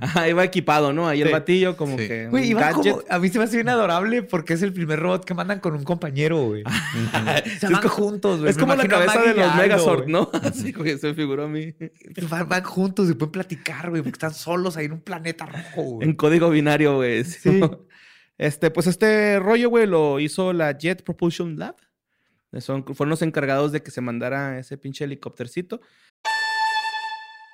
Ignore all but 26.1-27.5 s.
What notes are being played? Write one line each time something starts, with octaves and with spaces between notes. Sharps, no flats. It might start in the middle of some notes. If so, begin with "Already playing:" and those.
A5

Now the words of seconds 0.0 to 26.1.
Ajá, iba equipado, ¿no? Ahí el batillo, como Sí. que. Güey, iba como... A mí se me hace bien adorable porque es el primer robot que mandan con un compañero, güey. se van como- juntos, güey. Es como la cabeza de los Megazord. ¿no? Así, güey, se me figuró a mí. Van, van juntos y pueden platicar, güey, porque están solos ahí en un planeta rojo, güey. En código binario, güey. Sí. Este, pues este rollo, güey, lo hizo la Jet Propulsion Lab. Son, fueron los encargados de que se mandara ese pinche helicóptercito.